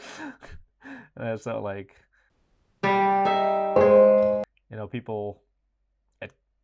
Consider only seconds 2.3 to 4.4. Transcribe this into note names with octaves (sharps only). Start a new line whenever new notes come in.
G3 G4
D#4 E5
G#3 G#4 C5